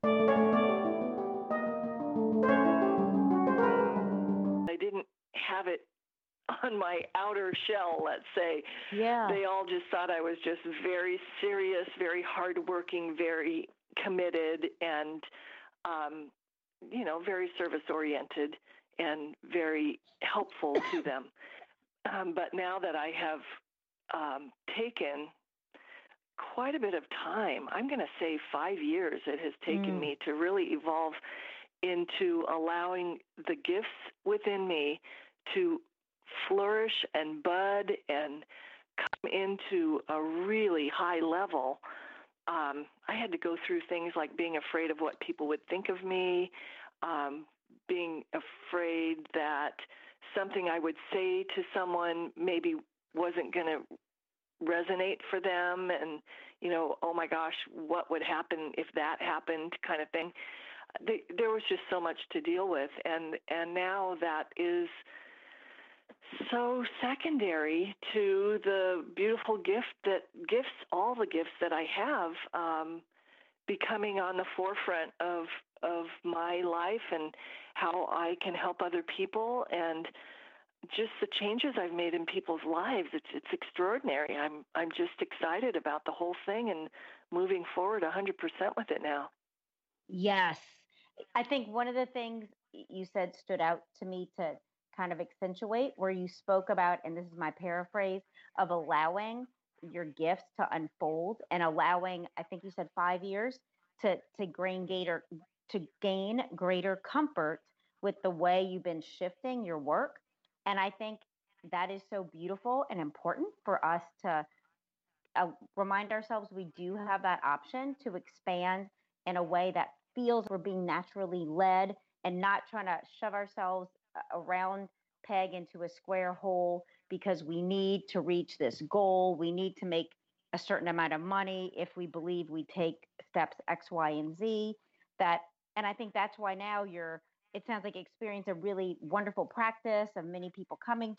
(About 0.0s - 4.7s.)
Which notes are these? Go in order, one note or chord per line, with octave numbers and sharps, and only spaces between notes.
A3 D5
A3
C#5
A3
B3 D5
G4
E4
B3
G4
G4
A#3 D#5
A#3
A#3
D4
A3
A3
C5
C#4 C#5
E4
G4
G3
C#4
F#4
G#3 C5
A#4
G#3 B4
G#3
G3
D4
G3
D4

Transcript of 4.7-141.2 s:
I didn't have it on my outer shell. Let's say Yeah. they all just thought I was just very serious, very hardworking, very committed, and um, you know, very service oriented and very helpful to them. Um, but now that I have um, taken quite a bit of time, I'm going to say five years it has taken Mm. me to really evolve into allowing the gifts within me to flourish and bud and come into a really high level. Um, I had to go through things like being afraid of what people would think of me, um, being afraid that something I would say to someone maybe wasn't going to resonate for them and you know oh my gosh what would happen if that happened kind of thing Th- there was just so much to deal with and and now that is so secondary to the beautiful gift that gifts all the gifts that I have um, becoming on the forefront of of my life and how I can help other people and just the changes I've made in people's lives. It's it's extraordinary. I'm I'm just excited about the whole thing and moving forward 100% with it now. Yes. I think one of the things you said stood out to me to kind of accentuate where you spoke about, and this is my paraphrase, of allowing your gifts to unfold and allowing, I think you said five years to to gain greater to gain greater comfort with the way you've been shifting your work. And I think that is so beautiful and important for us to uh, remind ourselves we do have that option to expand in a way that feels we're being naturally led and not trying to shove ourselves a- around peg into a square hole because we need to reach this goal. We need to make a certain amount of money if we believe we take steps X, Y, and Z. That and I think that's why now you're it sounds like experience a really wonderful practice of many people coming